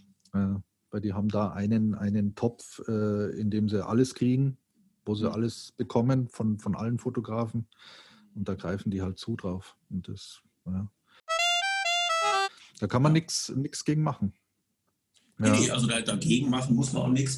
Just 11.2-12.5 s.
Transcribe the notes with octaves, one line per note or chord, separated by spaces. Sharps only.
E5
F5
G5
F5
E5
G#4
G4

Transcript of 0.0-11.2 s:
Ja, weil die haben da einen, einen Topf, äh, in dem sie alles kriegen, wo sie Mhm. alles bekommen von, von allen Fotografen. Und da greifen die halt zu drauf. Und das, ja,